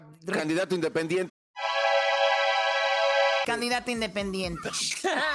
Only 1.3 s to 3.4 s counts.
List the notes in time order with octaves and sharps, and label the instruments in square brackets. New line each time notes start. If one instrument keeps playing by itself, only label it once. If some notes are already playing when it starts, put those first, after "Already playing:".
[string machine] C#5 E5 G5 G#5 B5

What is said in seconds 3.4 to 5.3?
Candidato independiente.